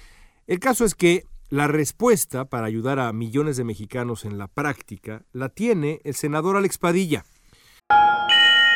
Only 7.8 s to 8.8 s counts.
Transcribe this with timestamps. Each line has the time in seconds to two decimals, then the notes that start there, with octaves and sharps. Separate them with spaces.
7.90 G#5 F6
8.29 A#6 D#7 F#7